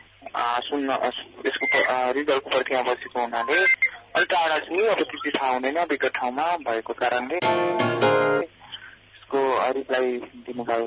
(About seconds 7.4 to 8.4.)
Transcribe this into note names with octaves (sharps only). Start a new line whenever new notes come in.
D#3 F3 A3
A#2 D#3 C#4 F4
D3 G#3 A#3 G#4 A#4 C5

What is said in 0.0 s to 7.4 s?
सुन्न यसको रिजल्टको पर्खिमा बसेको हुनाले अलिक टाढा छु अब त्यति थाहा हुँदैन विगत ठाउँमा भएको कारणले